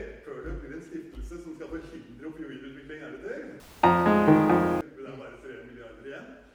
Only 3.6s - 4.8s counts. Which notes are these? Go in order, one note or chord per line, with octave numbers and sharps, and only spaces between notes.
F2 A#5
G#3
D#3
F2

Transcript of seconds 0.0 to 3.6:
Curlup blir en stiftelse som skal forhindre opioidutvikling heretter.